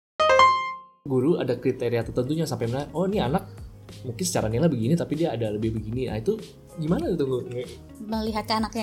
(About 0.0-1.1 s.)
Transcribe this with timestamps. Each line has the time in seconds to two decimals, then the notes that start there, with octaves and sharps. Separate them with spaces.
0.20 D#5
0.29 C5
0.39 C6